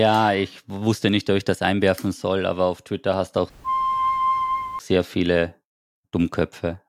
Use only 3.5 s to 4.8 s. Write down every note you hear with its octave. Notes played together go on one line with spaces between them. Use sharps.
C6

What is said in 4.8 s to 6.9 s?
sehr viele Dummköpfe.